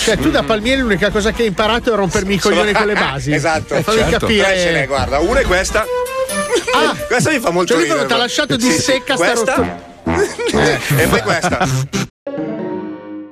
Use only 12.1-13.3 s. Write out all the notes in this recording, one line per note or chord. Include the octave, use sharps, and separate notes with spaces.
C#4
D#3
A3
F#3
G#2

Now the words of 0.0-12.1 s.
Cioè, tu da palmieri l'unica cosa che hai imparato è rompermi i coglioni con le basi. Esatto. Eh, Fammi Certo. Tre ce capire. guarda, una è questa. Ah, Questa mi fa molto cioè ridere. proprio ti ha lasciato di Sì, secca sta questa. Rottura. e poi questa.